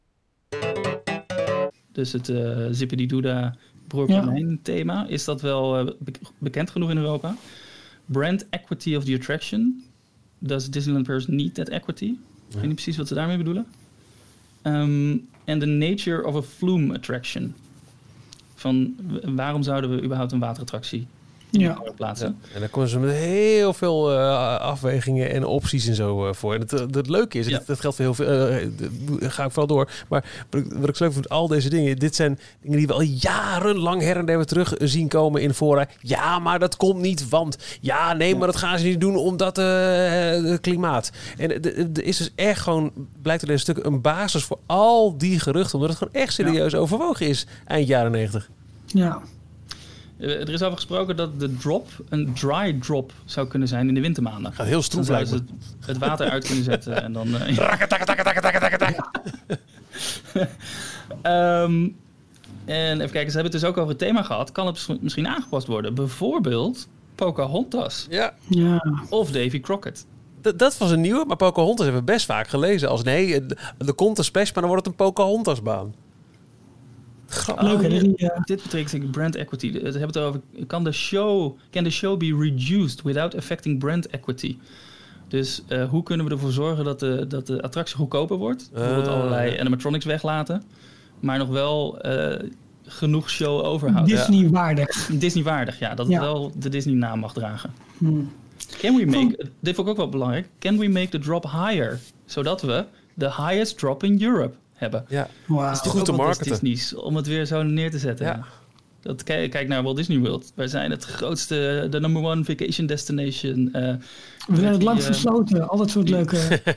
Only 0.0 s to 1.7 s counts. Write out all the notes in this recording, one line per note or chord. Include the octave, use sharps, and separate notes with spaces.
D3
C3 E3
G3
D3 F#3
E3 G3
F#3
E3
D3 F#3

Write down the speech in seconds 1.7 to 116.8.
Dus het uh, Zippity Doodah broer ja. thema. Is dat wel uh, bekend genoeg in Europa? Brand equity of the attraction does Disneyland Paris need that equity? Ik weet niet precies wat ze daarmee bedoelen. Um, and the nature of a flume attraction. Van waarom zouden we überhaupt een waterattractie ja. plaatsen. En dan komen ze met heel veel uh, afwegingen en opties en zo uh, voor. En het, eh, het, leuke is, dat, geldt voor heel veel, uh, ga ik vooral door. Maar wat ik, leuk vind, al deze dingen, dit zijn dingen die we al jarenlang her en der terug zien komen in fora. Ja, maar dat komt niet, want ja, nee, maar dat gaan ze niet doen omdat het klimaat. En er is dus echt gewoon, blijkt er een stuk een basis voor al die geruchten, omdat het gewoon echt serieus overwogen is eind jaren 90. Ja, eh, er is over gesproken dat de drop een dry drop zou kunnen zijn in de wintermaanden. Gaat heel stroef lijken. Het, het water uit kunnen zetten en dan... Um, en even kijken, ze hebben het dus ook over het thema gehad. Kan het misschien aangepast worden? Bijvoorbeeld Pocahontas. Ja. ja. Of Davy Crockett. dat was een nieuwe, maar Pocahontas hebben we best vaak gelezen als nee, er komt een splash, maar dan wordt het een Pocahontas Leuk, hè? Oh, dit betekent denk ik brand equity. We hebben het erover. Kan de show, can the show be reduced without affecting brand equity? Dus uh, hoe kunnen we ervoor zorgen dat de, dat de attractie goedkoper wordt? Bijvoorbeeld uh. allerlei animatronics weglaten. Maar nog wel uh, genoeg show overhouden. Disney-waardig. Ja. Disney-waardig, ja. Dat het wel de Disney-naam mag dragen. Hmm. Can we make, dit vond ik ook wel belangrijk. Can we make the drop higher? Zodat we de highest drop in Europe hebben. Ja, wow. dat is toch goed te marketen. Om het weer zo neer te zetten. Ja. Dat, kijk, kijk naar Walt Disney World. Wij zijn het grootste, de number one vacation destination. Uh, we zijn het lang gesloten, al dat soort leuke